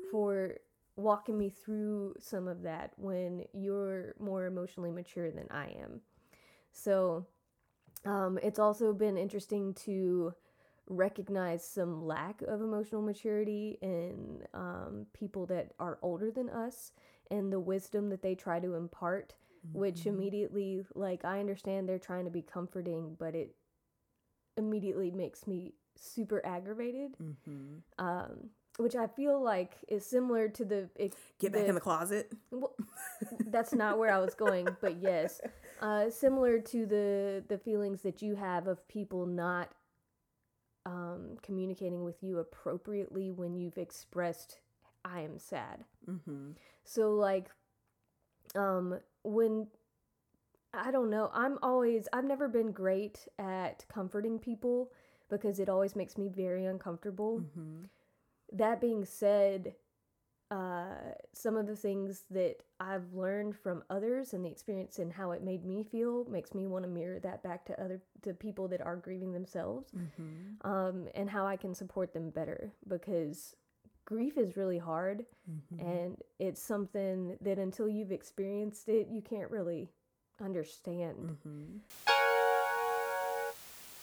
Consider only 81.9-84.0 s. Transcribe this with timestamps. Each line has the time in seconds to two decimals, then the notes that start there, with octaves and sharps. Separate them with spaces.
82.07 A#4 C#5 F#5 G#5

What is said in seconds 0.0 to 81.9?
for walking me through some of that when you're more emotionally mature than I am. So, um, it's also been interesting to recognize some lack of emotional maturity in um, people that are older than us and the wisdom that they try to impart, which immediately, like, I understand they're trying to be comforting, but it immediately makes me super aggravated. Um, which I feel like is similar to the it, Get back in the closet. well, that's not where I was going, but yes, uh, similar to the the feelings that you have of people not um, communicating with you appropriately when you've expressed I am sad. Mm-hmm. So like, um, when I don't know, I'm always I've never been great at comforting people because it always makes me very uncomfortable. Mm-hmm. That being said, uh, some of the things that I've learned from others and the experience and how it made me feel makes me want to mirror that back to other to people that are grieving themselves, Mm-hmm. um, and how I can support them better because grief is really hard Mm-hmm. and it's something that until you've experienced it, you can't really understand. Mm-hmm.